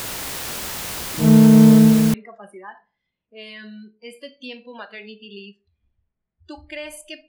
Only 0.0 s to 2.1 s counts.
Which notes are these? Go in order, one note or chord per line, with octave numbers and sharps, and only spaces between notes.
D#3 A3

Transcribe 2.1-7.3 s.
incapacidad. Em, este tiempo maternity leave, ¿tú crees que